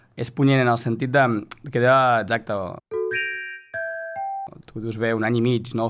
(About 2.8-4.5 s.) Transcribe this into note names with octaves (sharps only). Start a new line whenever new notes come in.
F#4 A4
G6 G#6 A#6 D7 D#7 F7
E5 G6 G#6
G5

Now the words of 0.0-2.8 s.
és punyent en el sentit de... Queda, exacte,